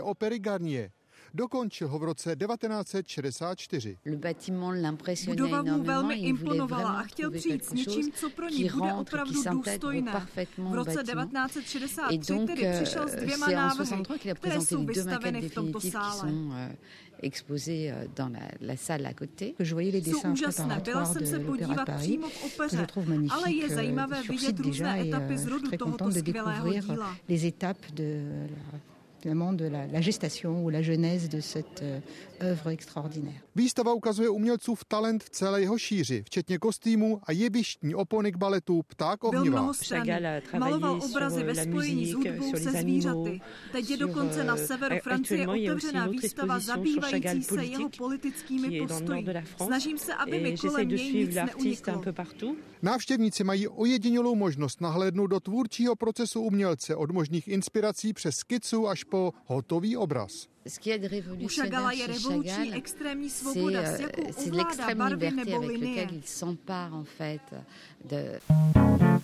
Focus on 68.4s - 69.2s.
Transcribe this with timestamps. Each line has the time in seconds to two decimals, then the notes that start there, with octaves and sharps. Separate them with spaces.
68.50 D#3
68.75 F2 B2 G#3 C#4
68.99 C#3 F3 F#3 A3